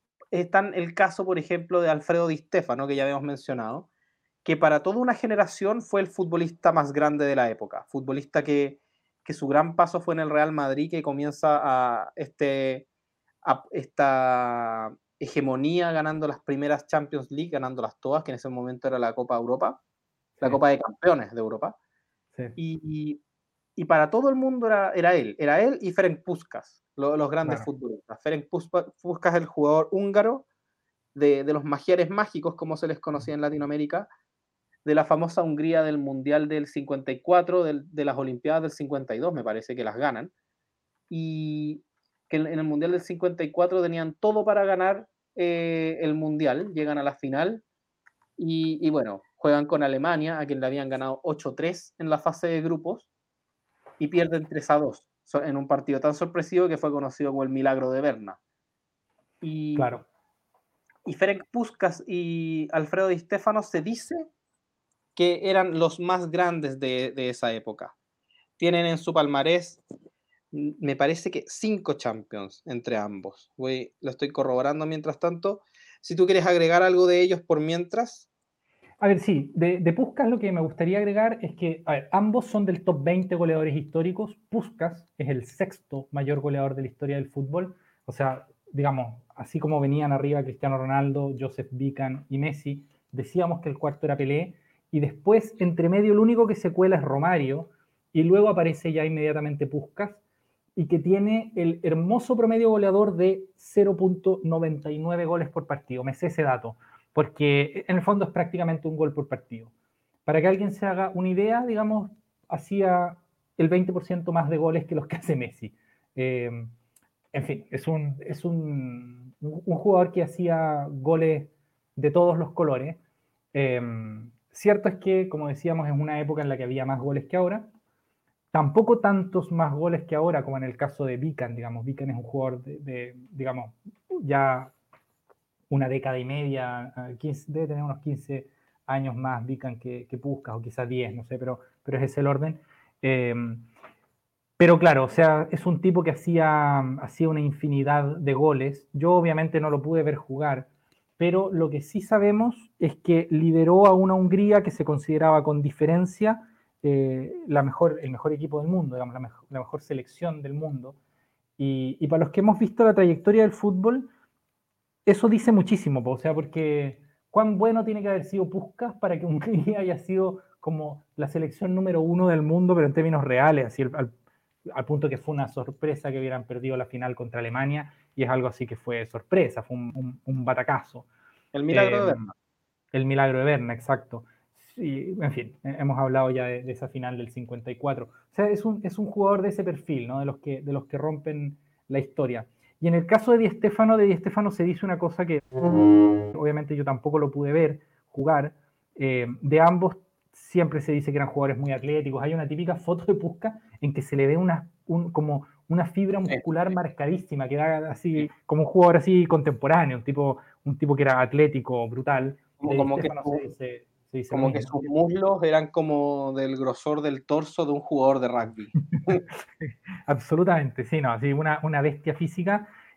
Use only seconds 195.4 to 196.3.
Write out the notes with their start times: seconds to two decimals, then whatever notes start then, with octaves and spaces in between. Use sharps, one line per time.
195.54 C3
195.61 F3
195.68 G#2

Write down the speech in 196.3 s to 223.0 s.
obviamente yo tampoco lo pude ver jugar. Eh, de ambos siempre se dice que eran jugadores muy atléticos. Hay una típica foto de Pusca en que se le ve una, como una fibra muscular marcadísima, que era así como un jugador así contemporáneo, un tipo, un tipo que era atlético, brutal. Como, que, como que sus muslos eran como del grosor del torso de un jugador de rugby. Absolutamente, sí, no, así una, una bestia física